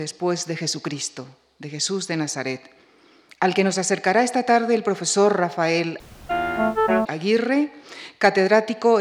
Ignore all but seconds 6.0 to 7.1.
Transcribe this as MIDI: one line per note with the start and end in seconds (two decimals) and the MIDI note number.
6.30 6.69 40
6.30 6.69 65
6.30 6.69 77
6.58 6.69 57
6.76 6.87 69
6.88 6.98 54
6.88 7.03 57